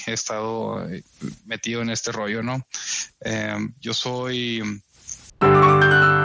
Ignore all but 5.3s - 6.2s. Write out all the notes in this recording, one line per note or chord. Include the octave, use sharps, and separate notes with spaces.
G2 D3 G3 E6
D6
C#6
D6
G6
F#6
E6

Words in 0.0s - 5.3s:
he estado eh, metido en este rollo, ¿no? yo soy